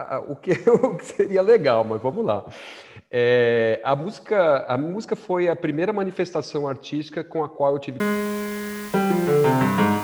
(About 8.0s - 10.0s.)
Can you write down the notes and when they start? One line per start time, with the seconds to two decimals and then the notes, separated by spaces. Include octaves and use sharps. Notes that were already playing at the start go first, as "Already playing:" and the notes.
Already playing: G#3
8.94 G3
9.10 F3
9.27 D3
9.44 C3
9.61 G2
9.78 G#2